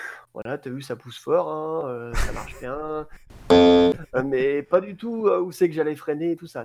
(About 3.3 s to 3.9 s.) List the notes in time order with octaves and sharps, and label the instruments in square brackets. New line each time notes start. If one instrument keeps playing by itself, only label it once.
[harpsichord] F2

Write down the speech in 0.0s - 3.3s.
voilà, t'as vu, ça pousse fort, hein, euh, ça marche bien,